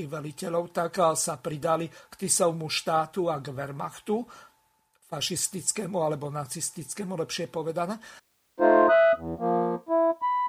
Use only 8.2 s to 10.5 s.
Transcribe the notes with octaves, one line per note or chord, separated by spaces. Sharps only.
A3 D#4 F4 C5
E5 D#6 F#6
E2
F3 A#3
E4
B5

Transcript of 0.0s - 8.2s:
veliteľov tak e, sa pridali k Tisovmu štátu a k Wehrmachtu fašistickému alebo nacistickému, lepšie povedané.